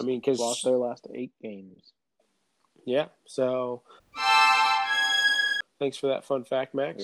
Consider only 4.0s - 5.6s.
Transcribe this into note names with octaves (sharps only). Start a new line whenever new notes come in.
G5 A5 C6 D6 E6
G#6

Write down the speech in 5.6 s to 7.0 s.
thanks for that fun fact, Max.